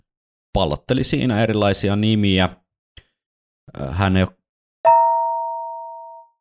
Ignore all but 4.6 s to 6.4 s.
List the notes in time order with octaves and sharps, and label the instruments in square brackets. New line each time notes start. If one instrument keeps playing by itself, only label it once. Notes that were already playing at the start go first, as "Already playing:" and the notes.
[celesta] E5 A#5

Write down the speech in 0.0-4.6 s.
pallotteli siinä erilaisia nimiä. Hän ei ole